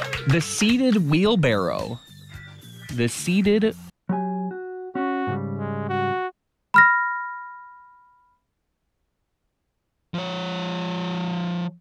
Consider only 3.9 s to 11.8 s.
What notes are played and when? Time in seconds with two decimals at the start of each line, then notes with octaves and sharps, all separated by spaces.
4.09 F#3 G4 G#5
4.51 F#4
4.95 C#4 F#4
5.27 G#2 C#3 G3
5.59 G#3
5.89 F#4
6.74 B5 F6 A#6
10.14 F3 C#5